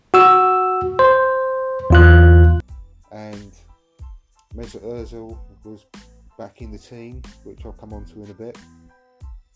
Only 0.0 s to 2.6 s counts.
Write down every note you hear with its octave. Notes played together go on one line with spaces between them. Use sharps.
F#4 E6
C5
E2 F4 F#6